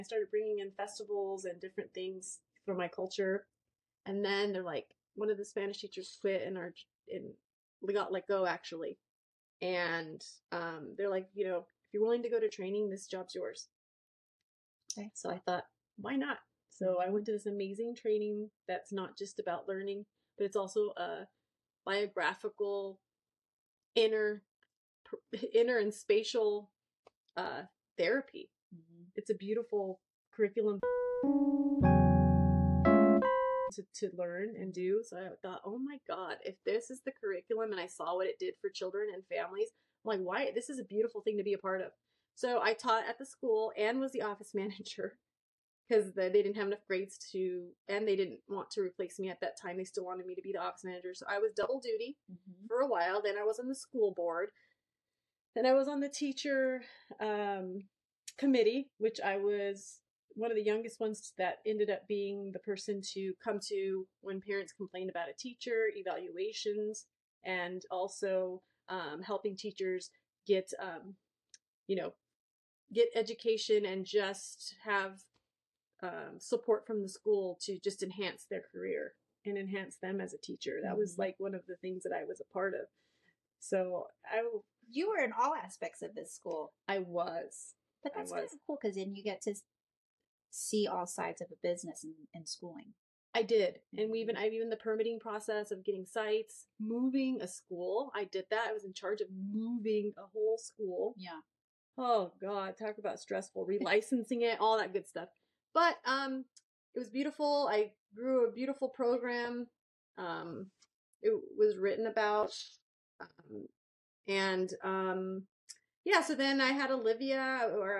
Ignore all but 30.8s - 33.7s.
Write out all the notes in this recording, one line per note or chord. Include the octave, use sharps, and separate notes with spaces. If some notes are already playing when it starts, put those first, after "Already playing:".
B4
C#4 D4
E2 C#3 F#3 C#5 G5 G#5
G#3 A3 C#4 F4 C#5 E5
C5 B5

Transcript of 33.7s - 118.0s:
to, to learn and do. So I thought, oh my God, if this is the curriculum and I saw what it did for children and families, I'm like, why? This is a beautiful thing to be a part of. So I taught at the school and was the office manager because they didn't have enough grades to, and they didn't want to replace me at that time. They still wanted me to be the office manager. So I was double duty Mhm. for a while. Then I was on the school board. Then I was on the teacher um, committee, which I was one of the youngest ones that ended up being the person to come to when parents complained about a teacher, evaluations, and also um, helping teachers get, um, you know, get education and just have um, support from the school to just enhance their career and enhance them as a teacher. That was Mhm. like one of the things that I was a part of. So I, You were in all aspects of this school, I was. but that's kind of cool because then you get to see all sides of a business and, and schooling. I did. And we even. I've even the permitting process of getting sites, moving a school. I did that. I was in charge of moving a whole school. Yeah. Oh god, talk about stressful. Relicensing it, all that good stuff. But um it was beautiful. I grew a beautiful program. Um it was written about um and um yeah, so then I had Olivia, or